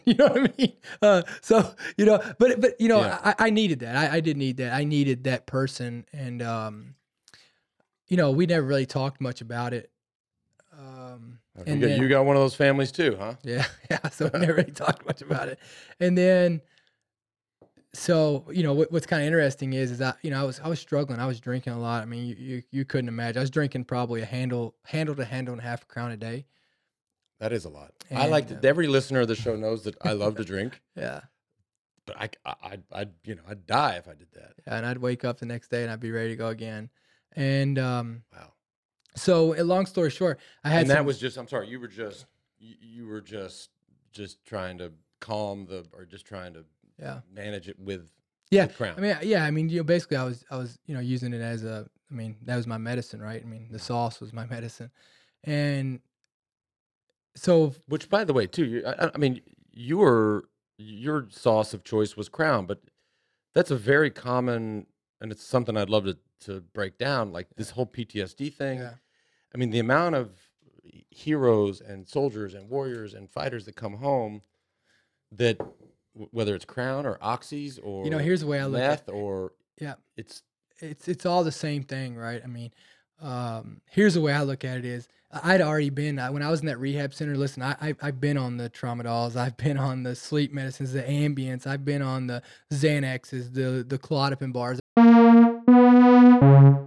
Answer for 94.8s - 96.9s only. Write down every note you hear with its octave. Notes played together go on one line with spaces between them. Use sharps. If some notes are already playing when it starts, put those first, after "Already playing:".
A#3
B3
C#3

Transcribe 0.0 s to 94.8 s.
You know what I mean? Uh, so you know, but but you know, Yeah. I, I needed that. I, I did need that. I needed that person, and um, you know, we never really talked much about it. Um, You and got, then- you got one of those families too, huh? yeah, yeah. So we never really talked much about it. And then, so you know, what, what's kind of interesting is, is that you know, I was I was struggling. I was drinking a lot. I mean, you, you you couldn't imagine. I was drinking probably a handle handle to handle and a half a crown a day. That is a lot. I like to, every listener of the show knows that I love to drink, Yeah. but I, I, I'd, I'd, you know, I'd die if I did that. Yeah, and I'd wake up the next day and I'd be ready to go again. And um, Wow. so, long story short, I had And that some- was just, I'm sorry, you were just, you, you were just, just trying to calm the, or just trying to yeah, manage it with yeah. the crown. I mean, yeah. I mean, you know, basically, I was I was you know using it as a. I mean, that was my medicine, right? I mean, the sauce was my medicine, and so Which, by the way, too, you, I, I mean, your your sauce of choice was Crown, but that's a very common, and it's something I'd love to to break down. Like this whole PTSD thing. yeah, I mean, the amount of heroes and soldiers and warriors and fighters that come home that whether it's Crown or Oxys or You know, here's the way I look at- meth or yeah. it's it's it's all the same thing, right? I mean, um, here's the way I look at it: is I'd already been I- when I was in that rehab center. Listen, I, I I've been on the tramadols, I've been on the sleep medicines, the Ambiens, I've been on the Xanaxes, the the clonidine bars.